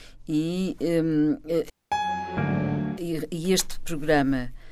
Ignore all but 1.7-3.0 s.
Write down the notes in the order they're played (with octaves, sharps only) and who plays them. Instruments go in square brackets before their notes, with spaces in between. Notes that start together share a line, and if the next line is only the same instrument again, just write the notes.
[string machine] F2 F#3 [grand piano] G#5
[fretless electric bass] A1 G#2 D3 [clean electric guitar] D2 A#3